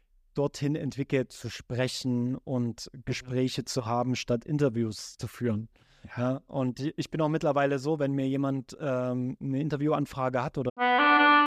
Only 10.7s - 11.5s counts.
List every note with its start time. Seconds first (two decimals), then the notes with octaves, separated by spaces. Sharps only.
10.79 B3
10.99 D4
11.19 D4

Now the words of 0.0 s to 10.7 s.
dorthin entwickelt, zu sprechen und Gespräche zu haben, statt Interviews zu führen. Ja, und ich bin auch mittlerweile so, wenn mir jemand ähm, eine Interviewanfrage hat oder